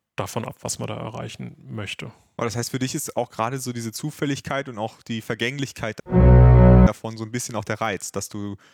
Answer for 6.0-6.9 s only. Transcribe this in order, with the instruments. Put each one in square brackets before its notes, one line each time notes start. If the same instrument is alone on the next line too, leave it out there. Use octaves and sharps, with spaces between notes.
[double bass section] B1 B2 F#3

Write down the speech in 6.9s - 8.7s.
davon so ein bisschen auch der Reiz, dass du,